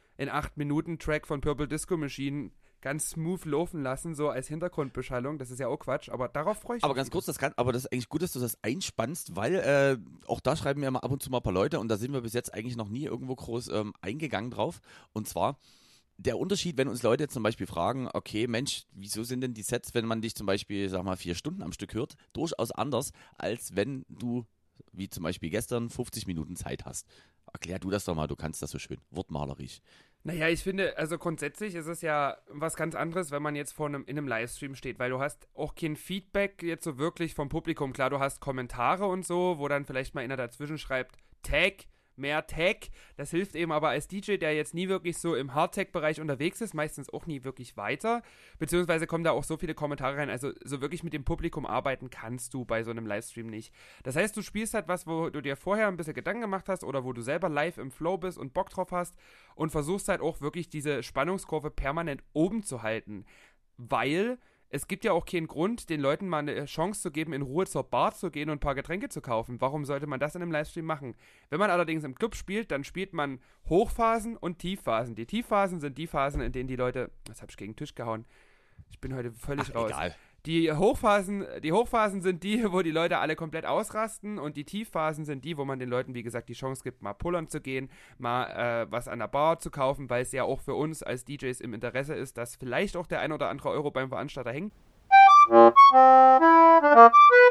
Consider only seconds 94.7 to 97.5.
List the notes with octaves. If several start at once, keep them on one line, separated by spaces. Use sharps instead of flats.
G5
D6
A#2
C#6
C4
E4
D4
A#3
D6
B4